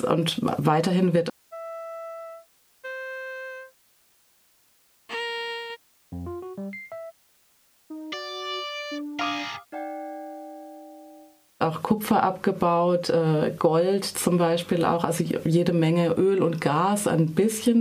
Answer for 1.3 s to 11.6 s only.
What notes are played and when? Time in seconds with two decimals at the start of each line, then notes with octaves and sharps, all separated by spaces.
1.53 E5
2.84 C5
5.10 A#4
6.12 F2
6.26 F4
6.42 F#4
6.58 G3
6.73 C7
6.92 E5
7.90 D#4
8.13 F#4 D5
8.64 D7
8.91 D4
9.19 G#4 A#4 F5 D6 D#6
9.72 D#4 D5 F#5 G5